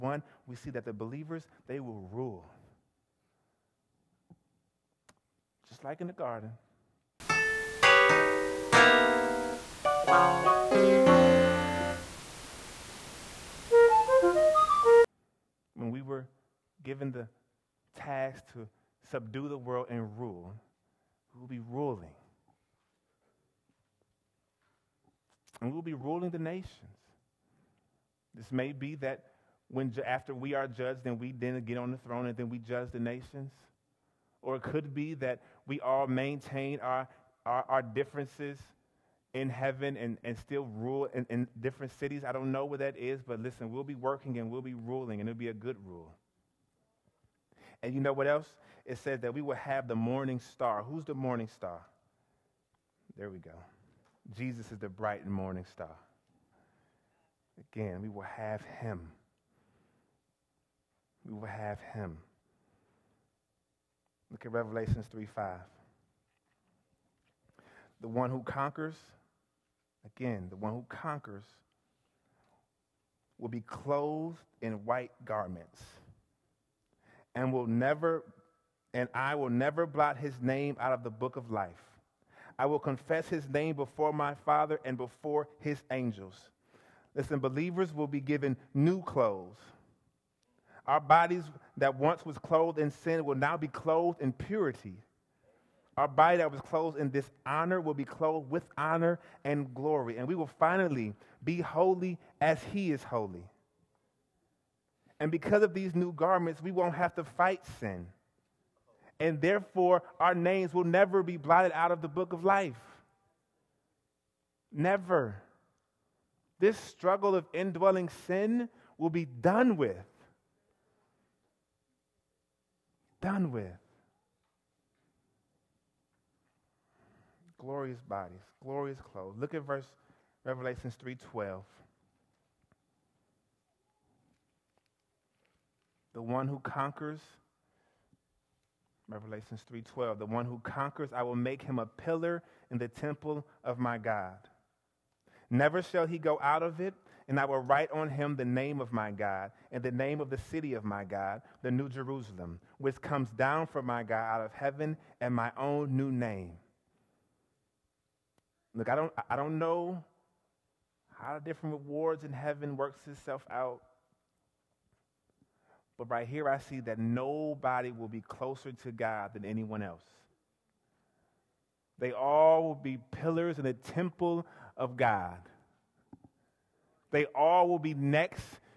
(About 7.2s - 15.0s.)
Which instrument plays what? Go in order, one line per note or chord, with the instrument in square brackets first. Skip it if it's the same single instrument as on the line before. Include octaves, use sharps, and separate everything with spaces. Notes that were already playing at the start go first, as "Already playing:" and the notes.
[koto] A4
G4 G#4 B4 C#5
D#4
A#3 B3 D#4 E4 G4 A#4
[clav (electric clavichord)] D5 F#5
[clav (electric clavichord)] C#3 F3 [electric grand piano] C#5 F#5
[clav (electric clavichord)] F#4 D#5
[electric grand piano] G3 G#4 [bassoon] C4
[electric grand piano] F2 F3 D4 [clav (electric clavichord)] A4 C#5 G5
[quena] A#4
A5
C5
F4
D#5
D#6
D6
A#4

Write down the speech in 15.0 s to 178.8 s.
when we were given the task to subdue the world and rule, we will be ruling. And we'll be ruling the nations. This may be that when after we are judged, then we then get on the throne and then we judge the nations. Or it could be that we all maintain our, our, our differences in heaven and, and still rule in, in different cities. I don't know what that is, but listen, we'll be working and we'll be ruling, and it'll be a good rule. And you know what else? It says that we will have the morning star. Who's the morning star? There we go. Jesus is the bright and morning star. Again, we will have him. We will have him. Look at Revelations 3 5. The one who conquers, again, the one who conquers will be clothed in white garments and will never and I will never blot his name out of the book of life. I will confess his name before my Father and before his angels. Listen, believers will be given new clothes. Our bodies that once was clothed in sin will now be clothed in purity. Our body that was clothed in dishonor will be clothed with honor and glory. And we will finally be holy as he is holy. And because of these new garments, we won't have to fight sin. And therefore, our names will never be blotted out of the book of life. Never. This struggle of indwelling sin will be done with. Done with. Glorious bodies, glorious clothes. Look at verse Revelations 3:12. The one who conquers Revelations 3:12 The one who conquers I will make him a pillar in the temple of my God. Never shall he go out of it, and I will write on him the name of my God and the name of the city of my God, the new Jerusalem, which comes down from my God out of heaven, and my own new name. Look, I don't, I don't know how the different rewards in heaven works itself out. But right here, I see that nobody will be closer to God than anyone else. They all will be pillars in the temple of God. They all will be next